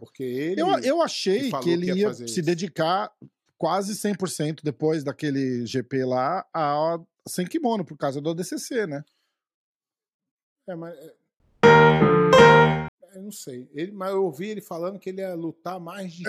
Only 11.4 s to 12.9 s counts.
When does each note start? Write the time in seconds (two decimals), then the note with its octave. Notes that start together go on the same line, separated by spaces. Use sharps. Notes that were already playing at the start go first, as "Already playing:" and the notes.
11.63 D#2 A#4
12.00 D3 F3
12.33 C5
12.38 D#2 A#4